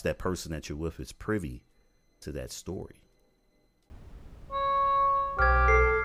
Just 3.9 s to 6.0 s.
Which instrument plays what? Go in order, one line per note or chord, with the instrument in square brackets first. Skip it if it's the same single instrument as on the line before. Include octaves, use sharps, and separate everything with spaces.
[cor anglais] C#5
[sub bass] B1 [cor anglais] G4 [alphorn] C5 [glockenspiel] F6 G#6
[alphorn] A4 [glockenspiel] C7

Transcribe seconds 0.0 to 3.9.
that person that you're with is privy to that story.